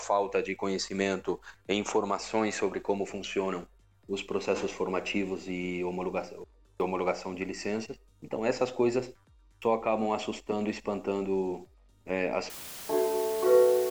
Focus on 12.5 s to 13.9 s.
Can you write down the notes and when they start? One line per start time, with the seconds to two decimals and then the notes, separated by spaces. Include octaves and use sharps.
12.89 A3 D4 F#4
13.42 F#4 B4 F5 C#6